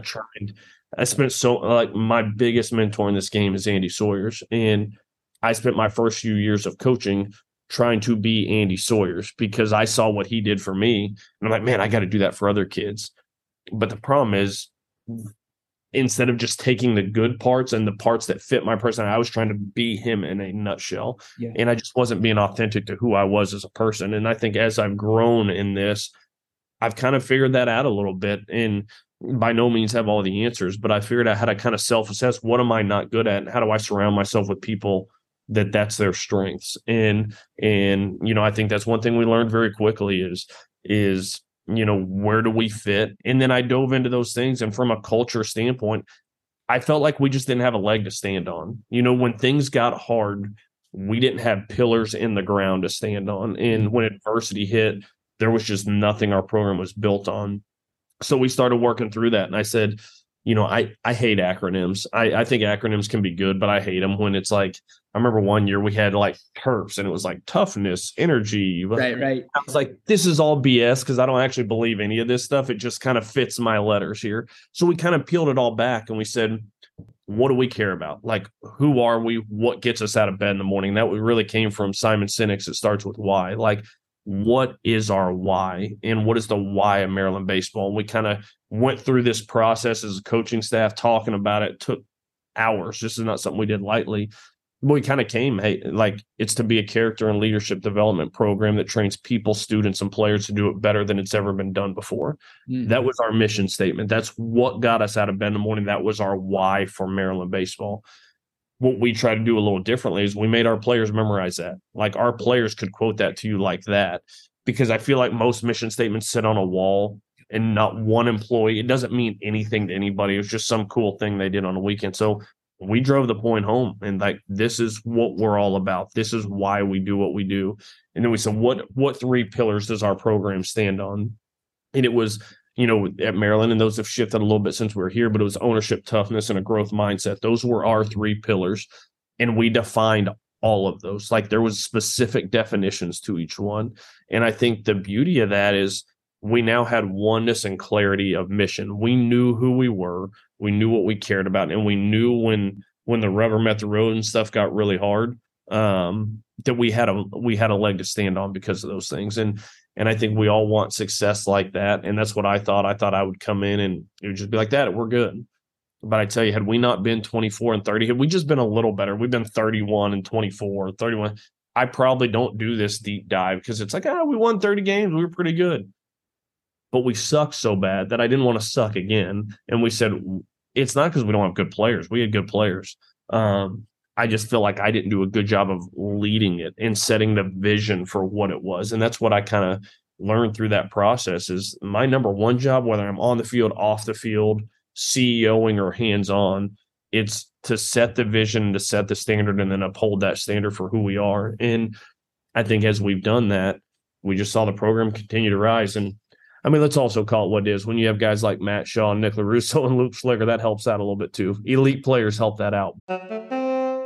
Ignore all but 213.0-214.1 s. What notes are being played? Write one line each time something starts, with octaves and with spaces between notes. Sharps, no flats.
F#3
A3
C4